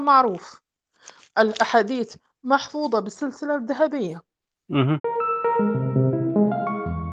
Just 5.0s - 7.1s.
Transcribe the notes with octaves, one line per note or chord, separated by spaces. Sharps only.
A#4
E6
A#4
G#3
C3
C3
E4
G#3
F5
C#6
E2